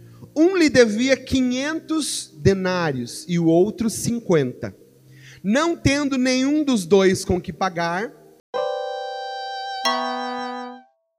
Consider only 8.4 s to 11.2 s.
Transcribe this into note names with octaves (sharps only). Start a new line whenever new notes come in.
B4 C5 D5 G5
B3 E5 A#5 C#6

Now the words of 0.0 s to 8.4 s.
Um lhe devia quinhentos denários e o outro cinquenta. Não tendo nenhum dos dois com que pagar,